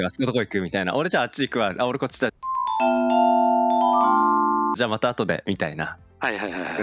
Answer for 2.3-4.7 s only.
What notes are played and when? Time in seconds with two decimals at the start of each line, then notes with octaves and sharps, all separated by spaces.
2.43 C6
2.55 B5
2.67 A5
2.80 B3 F4 E5 G5
3.10 F5 A5
3.70 A5
3.81 G5 B5
3.93 D6
4.01 A3 D4 F4 A5 C6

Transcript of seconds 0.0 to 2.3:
あそこどこ行く？みたいな。俺じゃああっち行くわ。あ、俺こっちだ。